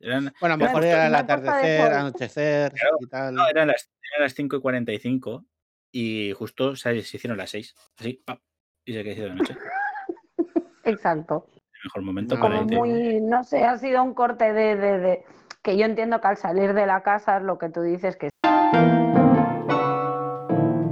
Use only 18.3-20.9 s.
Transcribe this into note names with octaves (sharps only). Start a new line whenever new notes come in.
D#4 F4 F5 G5 A5
E2 E3 A#3 A#4 F5 G6
F#2 B2 D#3 A#3 C4
F4 A4
C#3 D4 B4 F#5 C#6 E6
A#2 D3 D#3 F3 E4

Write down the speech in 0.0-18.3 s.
Eran, bueno, a lo mejor era el atardecer, anochecer Claro, y tal. no, eran las, eran las 5 y 45 y justo se, se hicieron las 6. Así, ¡pam! y se quedó de noche. Exacto. El mejor momento No, para Como muy, no sé, ha sido un corte de, de, de- que yo entiendo que al salir de la casa es lo que tú dices, que